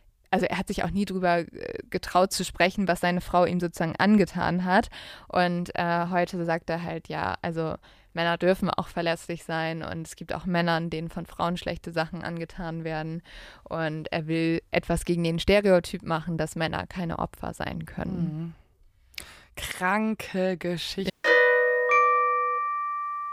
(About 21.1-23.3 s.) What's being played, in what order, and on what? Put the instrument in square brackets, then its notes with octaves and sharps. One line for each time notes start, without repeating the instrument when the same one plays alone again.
[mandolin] B4 D5 D#5 [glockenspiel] A#6
[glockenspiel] D6 D7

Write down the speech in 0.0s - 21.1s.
also er hat sich auch nie drüber äh, getraut zu sprechen, was seine Frau ihm sozusagen angetan hat. Und äh, heute sagt er halt, ja, also Männer dürfen auch verlässlich sein und es gibt auch Männern, denen von Frauen schlechte Sachen angetan werden. Und er will etwas gegen den Stereotyp machen, dass Männer keine Opfer sein können. Mhm. Kranke Geschichte.